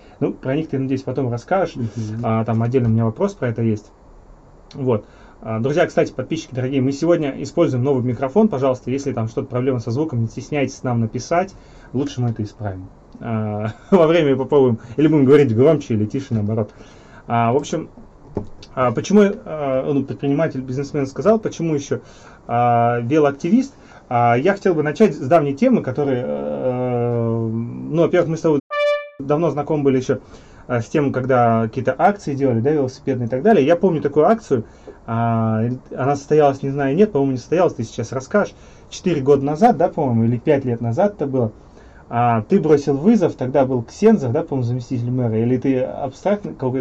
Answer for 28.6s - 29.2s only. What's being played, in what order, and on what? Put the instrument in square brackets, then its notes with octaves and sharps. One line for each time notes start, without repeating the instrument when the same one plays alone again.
[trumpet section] D5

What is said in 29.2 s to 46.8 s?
давно знакомы были еще э, с тем, когда какие-то акции делали, да, велосипедные и так далее. Я помню такую акцию, а, она состоялась, не знаю, нет, по-моему, не состоялась, ты сейчас расскажешь. Четыре года назад, да, по-моему, или пять лет назад это было. А, ты бросил вызов, тогда был Ксензов, да, по-моему, заместитель мэра, или ты абстрактно,